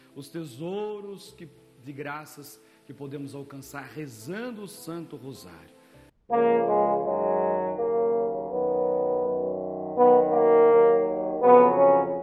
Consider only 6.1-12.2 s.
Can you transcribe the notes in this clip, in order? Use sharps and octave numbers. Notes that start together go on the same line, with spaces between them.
C#2 C#3 F3 A#3
G#3
F#2 D#3 F#3 G#3
D#2 C#3 F#3 A#3
F#2 D#3 F#3 B3
F#2 D#3 F#3
F#2 D#3 F#3 B3
A#3
D#2 D#3 F#3
F2 C#3 F#3 B3
C#4